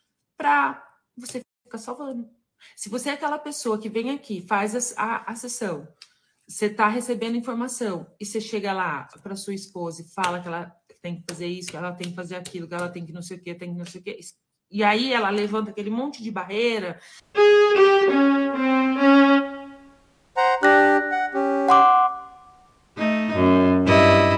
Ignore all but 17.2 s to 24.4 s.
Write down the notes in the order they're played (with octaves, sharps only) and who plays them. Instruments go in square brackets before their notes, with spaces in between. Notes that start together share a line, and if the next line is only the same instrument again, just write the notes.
[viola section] G#4
G4
C#4
C4
C#4
[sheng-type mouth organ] C5 F#5 A#5
[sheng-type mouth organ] D4 G4 [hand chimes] F#6 A#6
[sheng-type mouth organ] F#5
C#4 G4
[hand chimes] F#5 C6 D6
[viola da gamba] A3 D#4
F#2
G2 E4 D#5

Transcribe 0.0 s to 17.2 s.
para você ficar salvando. Se você é aquela pessoa que vem aqui, faz a, a, a sessão, você está recebendo informação e você chega lá para sua esposa e fala que ela tem que fazer isso, que ela tem que fazer aquilo, que ela tem que não sei o que, tem que não sei o que. E aí ela levanta aquele monte de barreira